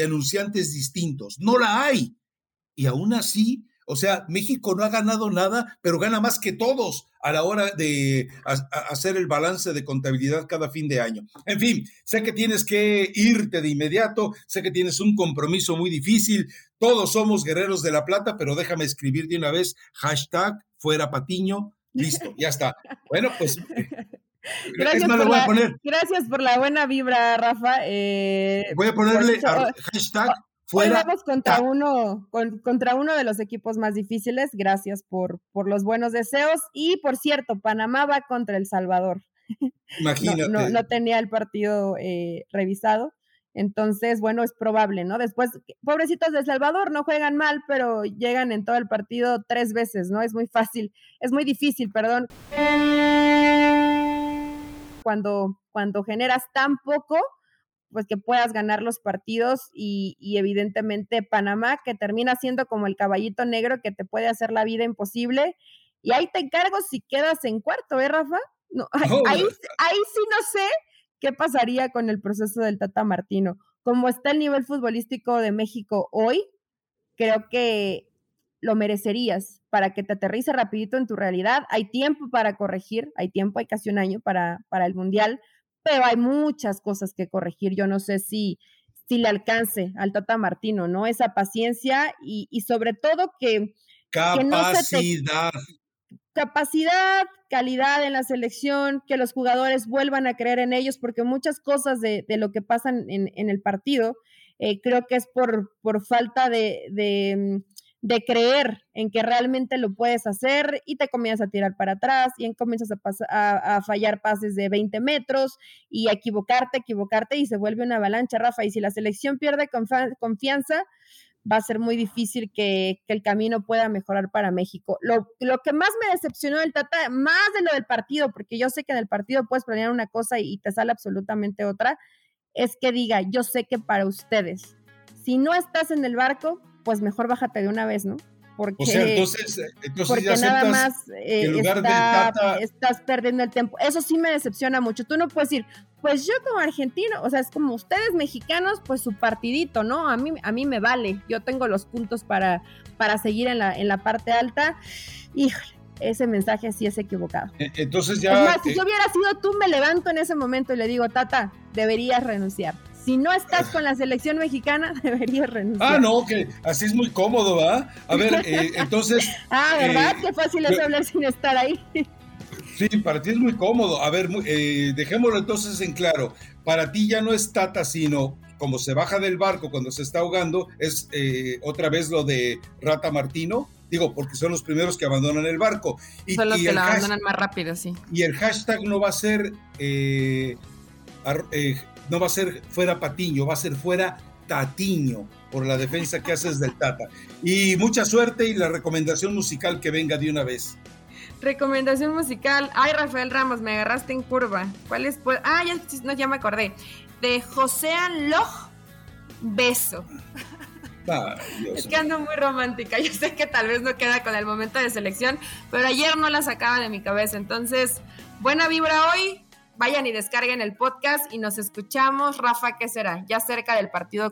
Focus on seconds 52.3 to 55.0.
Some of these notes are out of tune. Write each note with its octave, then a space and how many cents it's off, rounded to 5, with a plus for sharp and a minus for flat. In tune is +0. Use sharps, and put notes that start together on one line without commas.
D4 +0